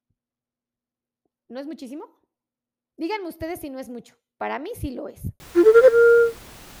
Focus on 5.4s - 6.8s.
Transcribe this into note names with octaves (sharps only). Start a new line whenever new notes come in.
F4
A4
A#4
C5
A#4